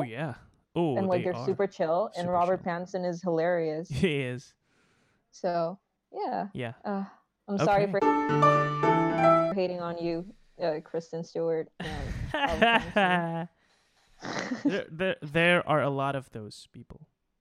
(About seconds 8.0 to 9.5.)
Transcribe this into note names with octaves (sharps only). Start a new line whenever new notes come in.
D4 A4
D3
D5
D4
E3 A4
E3
G5
E5